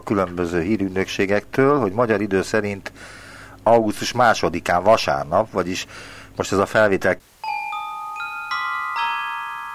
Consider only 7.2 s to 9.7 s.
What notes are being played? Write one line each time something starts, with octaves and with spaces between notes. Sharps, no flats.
G#5 A5
D#6
F6 D#7
C6 D6 D#6 F6 B6
A#5 D6 E6 G#6 D#7 G7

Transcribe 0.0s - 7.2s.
különböző hírügynökségektől, hogy magyar idő szerint augusztus másodikán vasárnap, vagyis most ez a felvétel